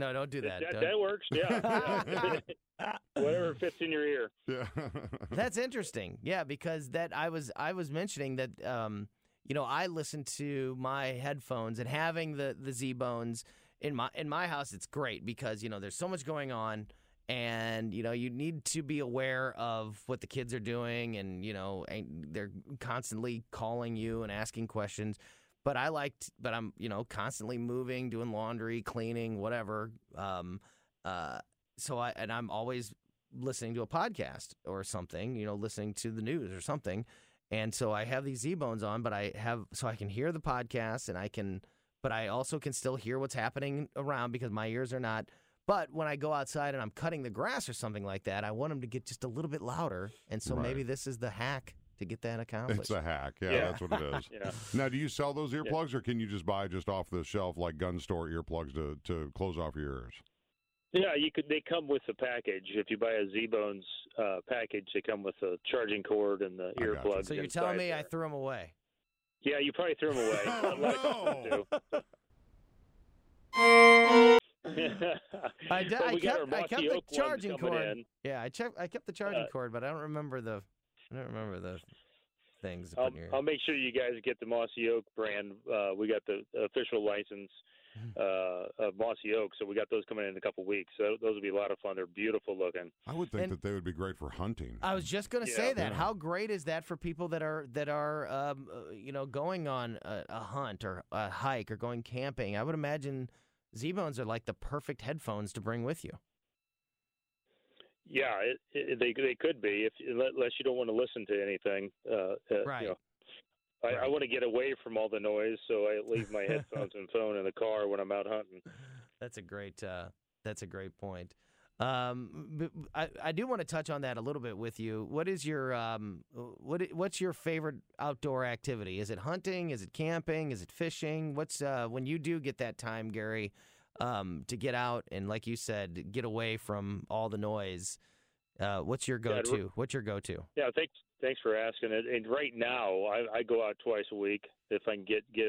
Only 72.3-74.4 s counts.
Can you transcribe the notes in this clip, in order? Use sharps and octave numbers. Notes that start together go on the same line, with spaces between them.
A#3 C6
B3 A#4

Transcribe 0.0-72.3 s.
no, don't do that. That, Don't- that works, yeah. Whatever fits in your ear. Yeah. That's interesting. Yeah, because that I was I was mentioning that um, you know, I listen to my headphones and having the the Z Bones in my in my house it's great because, you know, there's so much going on and you know, you need to be aware of what the kids are doing and, you know, and they're constantly calling you and asking questions. But I liked but I'm, you know, constantly moving, doing laundry, cleaning, whatever. Um uh so I and I'm always listening to a podcast or something, you know, listening to the news or something. And so I have these Z bones on, but I have so I can hear the podcast and I can, but I also can still hear what's happening around because my ears are not. But when I go outside and I'm cutting the grass or something like that, I want them to get just a little bit louder. And so Right. maybe this is the hack to get that accomplished. It's a hack. Yeah, Yeah. that's what it is. Yeah. Now, do you sell those earplugs, or can you just buy just off the shelf like gun store earplugs to to close off your ears? Yeah, you could. They come with the package. If you buy a Z Bones uh, package, they come with the charging cord and the I gotcha. earplugs. so you're telling me I threw them away? Yeah, you probably threw them away. Oh, A